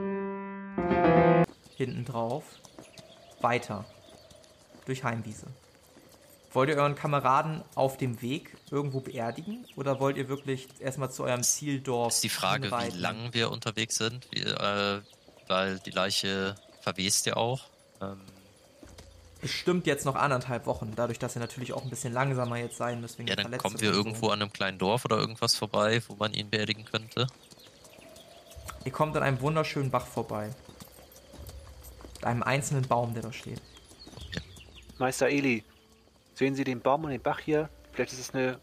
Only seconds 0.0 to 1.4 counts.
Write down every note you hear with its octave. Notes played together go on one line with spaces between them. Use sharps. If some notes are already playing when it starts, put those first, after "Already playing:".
Already playing: G3
F3
F3
E3
F3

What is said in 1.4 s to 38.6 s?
hinten drauf weiter durch Heimwiese. Wollt ihr euren Kameraden auf dem Weg irgendwo beerdigen oder wollt ihr wirklich erstmal zu eurem Zieldorf? Ist die Frage, hinreiten? wie lang wir unterwegs sind, wie, äh, weil die Leiche verwest ja auch. Ähm, bestimmt jetzt noch anderthalb Wochen, dadurch, dass ihr natürlich auch ein bisschen langsamer jetzt sein müsst. Wegen ja, dann kommen wir irgendwo so. an einem kleinen Dorf oder irgendwas vorbei, wo man ihn beerdigen könnte. Ihr kommt an einem wunderschönen Bach vorbei. Mit einem einzelnen Baum, der da steht. Okay. Meister Eli, sehen Sie den Baum und den Bach hier? Vielleicht ist es eine